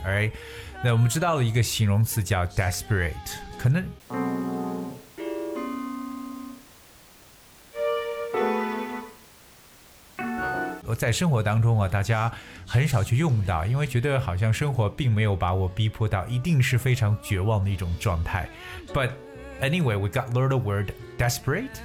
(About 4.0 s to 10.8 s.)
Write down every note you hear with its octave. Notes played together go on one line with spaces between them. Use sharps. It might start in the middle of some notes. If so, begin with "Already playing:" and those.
B2 F#3 G#3 C4 F#4 A4
E4 F4 G4 G#4 D5
B3 C#4 C#5 C6 D#6 C7
A#4 D5
A3 B3 F#4 G#4 A4 B4
A#3 F#4 A4
C2 D#3 C#4 E4 C#5 F#6
F#2 E3 F3 D#4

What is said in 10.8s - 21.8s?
在生活当中啊，大家很少去用到，因为觉得好像生活并没有把我逼迫到一定是非常绝望的一种状态。But anyway, we got learned the word desperate.